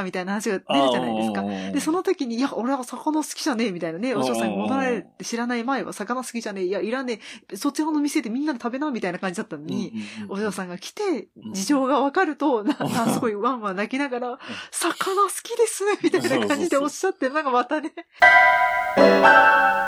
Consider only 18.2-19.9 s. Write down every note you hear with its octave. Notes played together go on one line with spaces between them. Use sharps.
D#5 F5 F#5 B5 G6 B6
G3 C#4 B4 D5 E5
C#5 G5 A5 E6 F#6 G6